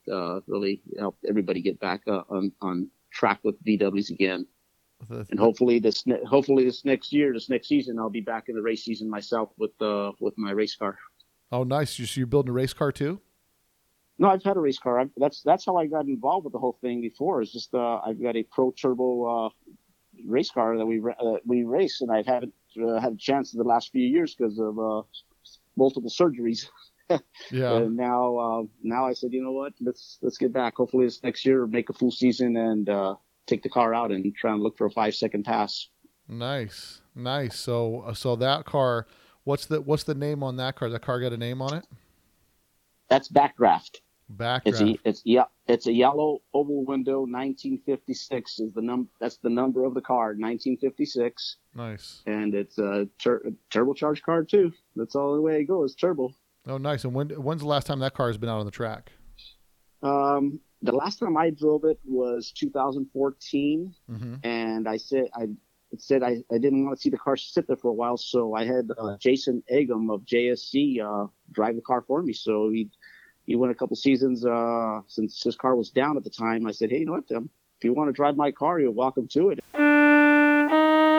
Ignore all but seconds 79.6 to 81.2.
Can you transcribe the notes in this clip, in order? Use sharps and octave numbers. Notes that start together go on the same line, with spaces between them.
D4
D#4